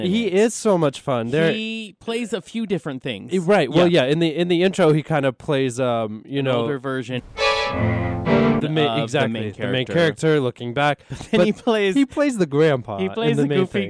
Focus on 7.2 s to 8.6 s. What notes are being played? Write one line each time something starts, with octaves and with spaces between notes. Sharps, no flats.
A4 B4 C#5 D5 E5 G#5
F2 A2
A#2 D3 E3 G3 A3 A#3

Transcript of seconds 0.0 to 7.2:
In He it. is so much fun. There. He plays a few different things. Eh, Right. Well, yeah. In the in the intro, he kind of plays, um, you An know, older version